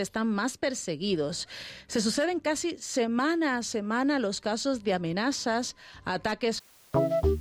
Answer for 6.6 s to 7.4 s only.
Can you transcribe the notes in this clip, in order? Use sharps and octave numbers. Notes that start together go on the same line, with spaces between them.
C#3 E3 E5
E5
D#2 G4